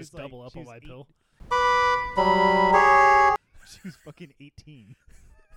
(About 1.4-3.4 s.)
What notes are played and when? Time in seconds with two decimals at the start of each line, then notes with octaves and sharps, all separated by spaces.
1.51 B4 B5 D6
2.17 F#3 G3 B5
2.73 G4 G#4 C#5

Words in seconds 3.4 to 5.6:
she was fucking eighteen.